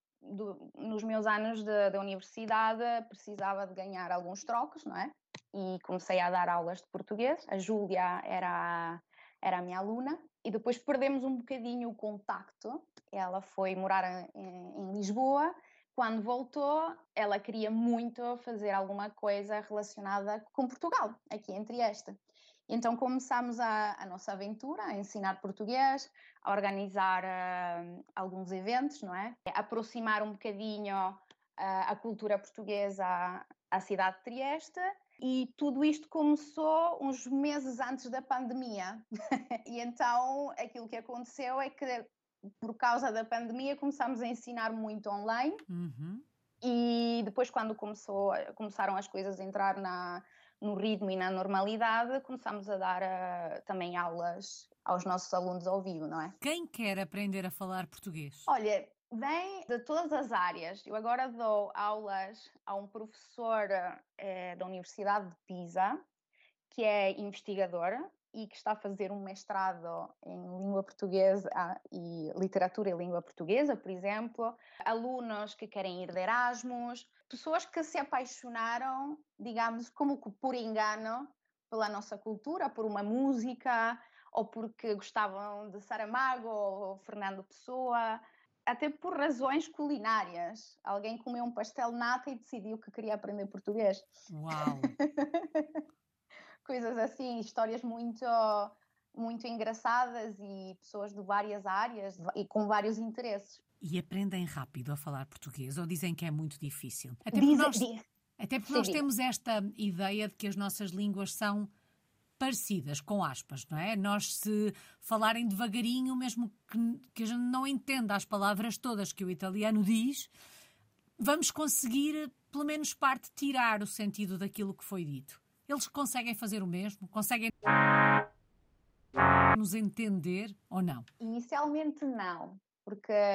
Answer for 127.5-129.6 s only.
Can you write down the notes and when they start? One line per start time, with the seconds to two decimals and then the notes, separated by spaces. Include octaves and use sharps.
127.65 C#3 G#3 C4 D#4
129.15 F2 C3 F#3 C#4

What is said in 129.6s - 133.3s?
nos entender ou não? Inicialmente não, porque,